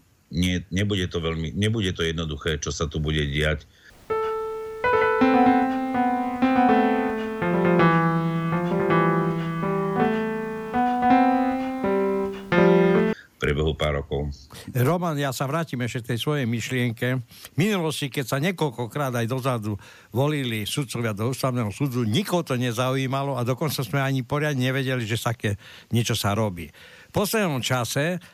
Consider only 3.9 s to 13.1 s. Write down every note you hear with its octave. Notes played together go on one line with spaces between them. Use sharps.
A4
B4
A4
B4
C4
B3
C4
B3
C4
B3
A3
F3
G3
F3
E3
F3
G3
F3
E3
G3
B3
A3
B3
B3
C4
G3
F3
G3
A3